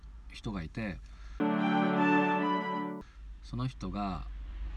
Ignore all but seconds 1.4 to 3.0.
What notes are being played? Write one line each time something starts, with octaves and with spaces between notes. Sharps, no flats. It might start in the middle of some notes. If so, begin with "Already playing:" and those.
Already playing: D3 F#3 A3 D4
G5
A5
B5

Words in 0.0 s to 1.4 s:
人がいて